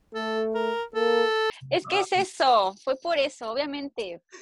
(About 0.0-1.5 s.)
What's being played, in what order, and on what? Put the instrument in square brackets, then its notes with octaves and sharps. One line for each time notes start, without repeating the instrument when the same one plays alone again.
[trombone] A3 [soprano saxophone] A4
[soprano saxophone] A#4
[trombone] A#3 [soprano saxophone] A4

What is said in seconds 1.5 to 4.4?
Es que es eso, fue por eso, obviamente.